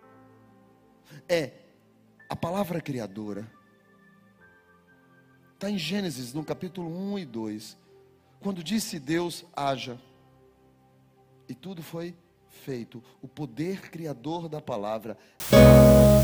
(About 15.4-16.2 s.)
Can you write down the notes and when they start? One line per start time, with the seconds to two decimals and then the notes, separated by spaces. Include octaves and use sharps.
15.53 C2 G#3 B3 C#5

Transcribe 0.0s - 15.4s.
é a palavra criadora. Está em Gênesis, no capítulo 1 e 2. Quando disse Deus, haja. E tudo foi feito. O poder criador da palavra.